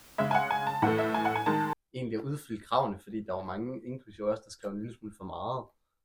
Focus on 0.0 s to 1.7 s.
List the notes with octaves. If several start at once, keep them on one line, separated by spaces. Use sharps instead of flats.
C#3 G#3 E5
G#5
F#5
G#5
A5
A2 E3 A3 F#5
E5
G#5
F#5
G#5
D#3 G#3 A5